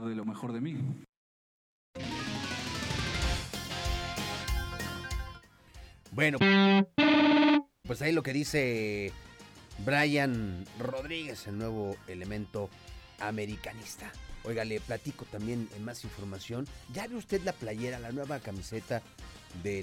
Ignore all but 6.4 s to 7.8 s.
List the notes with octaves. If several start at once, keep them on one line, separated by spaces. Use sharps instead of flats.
G3
D4 D#4